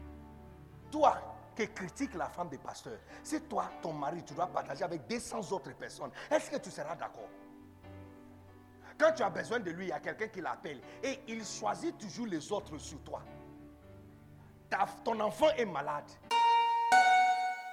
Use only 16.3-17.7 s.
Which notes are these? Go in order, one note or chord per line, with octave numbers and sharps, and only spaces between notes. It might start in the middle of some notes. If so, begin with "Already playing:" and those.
A#4
F#5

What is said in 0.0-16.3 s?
Toi qui critiques la femme des pasteurs, c'est toi, ton mari, tu dois partager avec 200 autres personnes. Est-ce que tu seras d'accord? Quand tu as besoin de lui, il y a quelqu'un qui l'appelle et il choisit toujours les autres sur toi. ton enfant est malade,